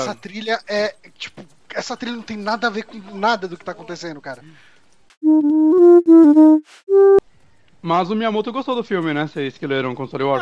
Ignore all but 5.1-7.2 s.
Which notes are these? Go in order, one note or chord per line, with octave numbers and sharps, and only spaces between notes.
D#4
D4
D#4
F#4
F4
E4
D4
D#4
G4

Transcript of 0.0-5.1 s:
essa trilha é. Tipo, essa trilha não tem nada a ver com nada do que tá acontecendo, cara.